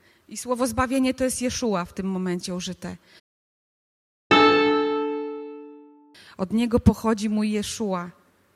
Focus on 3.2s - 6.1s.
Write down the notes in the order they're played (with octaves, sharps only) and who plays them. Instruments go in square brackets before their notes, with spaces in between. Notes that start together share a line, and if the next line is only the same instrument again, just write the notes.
[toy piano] D4 E6 [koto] A4 A5